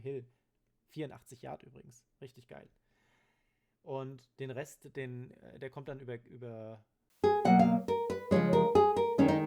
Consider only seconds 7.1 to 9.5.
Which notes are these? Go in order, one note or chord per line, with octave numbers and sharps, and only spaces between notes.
G#4
B2 F#3 A#3 F#5
F5
A#4
B4
C#3 F3 G#3 C#5
A#4
G#4
A#4
D#3 G#3 C#4
D#4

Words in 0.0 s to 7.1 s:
Hill. 84 Yard übrigens. Richtig geil. Und den Rest, den, äh, der kommt dann über, über